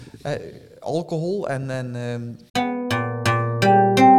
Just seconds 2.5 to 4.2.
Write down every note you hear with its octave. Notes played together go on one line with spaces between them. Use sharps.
B3
A#2
A#2
G3
C4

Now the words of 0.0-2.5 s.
Eh, alcohol en, en ehm,